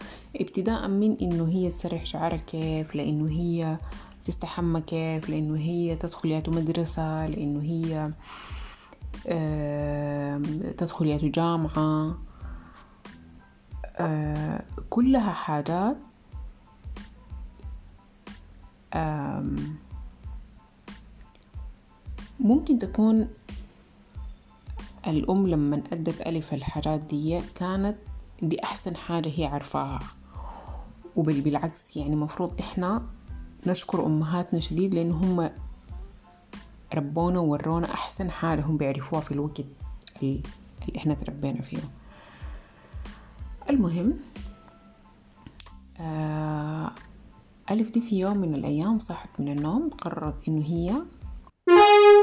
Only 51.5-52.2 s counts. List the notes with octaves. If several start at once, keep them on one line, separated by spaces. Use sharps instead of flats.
F4
G#4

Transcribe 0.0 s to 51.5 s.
ابتداء من إنه هي تسرح شعرها كيف لأنه هي تستحمى كيف؟ لأنه هي تدخل ياتو مدرسة لأنه هي تدخل ياتو جامعة. كلها حاجات ممكن تكون الأم لما أدت ألف الحاجات دي كانت دي أحسن حاجة هي عارفاها وبل بالعكس يعني مفروض إحنا نشكر أمهاتنا شديد لأن هم ربونا وورونا أحسن حاجة هم بيعرفوها في الوقت اللي إحنا تربينا فيه. المهم آه ألف دي في يوم من الأيام صحت من النوم قررت إنه هي